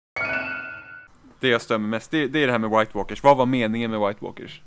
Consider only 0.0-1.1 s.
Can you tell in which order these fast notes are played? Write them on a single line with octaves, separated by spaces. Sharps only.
C#7 F6 D#7 F#6 E7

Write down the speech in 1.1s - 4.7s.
det jag mig mest, det, det är det här med White Walkers. Vad var meningen med White Walkers?